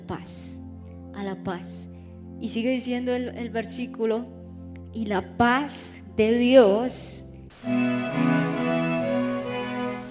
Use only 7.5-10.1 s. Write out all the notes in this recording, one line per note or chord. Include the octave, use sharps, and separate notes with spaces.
B2 G#3 B3 E5
C#3 E3 G#3 B3
E3 B3 E5
B2 G#3 B3 C#5
B2 G#3 B3 B4